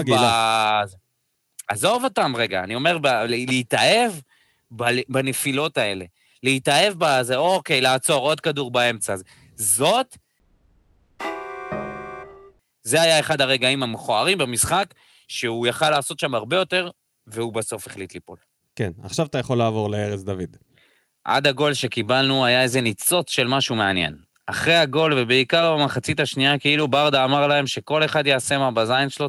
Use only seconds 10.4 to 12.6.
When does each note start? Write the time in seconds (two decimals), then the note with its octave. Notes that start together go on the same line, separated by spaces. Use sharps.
11.20 D#3 E3 F#4 G4 C5 D6
11.72 G#1 C#2 D#5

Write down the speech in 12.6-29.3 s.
זה היה אחד הרגעים המכוערים במשחק, שהוא יכל לעשות שם הרבה יותר, והוא בסוף החליט ליפול. כן, עכשיו אתה יכול לעבור לארז דוד. עד הגול שקיבלנו היה איזה ניצוץ של משהו מעניין. אחרי הגול, ובעיקר במחצית השנייה, כאילו ברדה אמר להם שכל אחד יעשה מה בזין שלו,